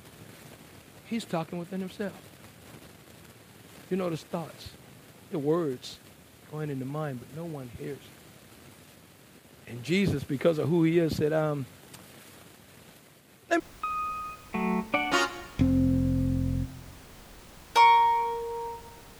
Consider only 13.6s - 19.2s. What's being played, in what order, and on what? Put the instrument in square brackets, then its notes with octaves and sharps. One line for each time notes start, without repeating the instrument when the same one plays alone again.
[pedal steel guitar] D#6
F#3 A3
D4 D5 F#5
[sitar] C#4 F4 F#4 [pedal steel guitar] A#4 D#6
[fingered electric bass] F1 C4
[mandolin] A#4 C#6